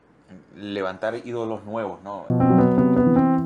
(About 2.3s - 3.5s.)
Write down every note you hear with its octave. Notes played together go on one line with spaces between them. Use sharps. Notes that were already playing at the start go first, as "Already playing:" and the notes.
Already playing: B2 F3
C4
F#3
B3
C3 B3
B3
E3
C4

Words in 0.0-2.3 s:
levantar ídolos nuevos, ¿no?